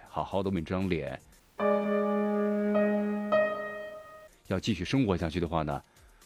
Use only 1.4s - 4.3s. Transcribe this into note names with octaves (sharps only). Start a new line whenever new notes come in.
G#3 D5
G#3
D#5
D#5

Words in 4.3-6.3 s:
要继续生活下去的话呢，